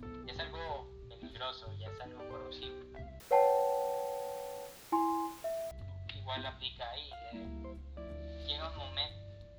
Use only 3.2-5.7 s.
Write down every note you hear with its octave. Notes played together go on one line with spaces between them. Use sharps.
B4 C#5 F#5 G5 A5
E4 G#5 C6
E5